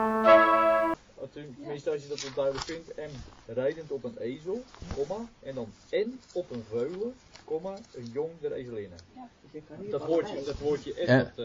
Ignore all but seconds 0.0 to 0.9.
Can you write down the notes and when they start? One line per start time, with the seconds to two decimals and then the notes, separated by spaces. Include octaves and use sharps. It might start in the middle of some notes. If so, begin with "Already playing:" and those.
Already playing: A3
0.26 E4 C#5 E5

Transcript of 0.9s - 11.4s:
Tenminste, als je dat onduidelijk vindt. En rijdend op een ezel, komma. En dan en op een veulen, komma, een jong der ezelinnen. Dat woordje, dat woordje en, dat...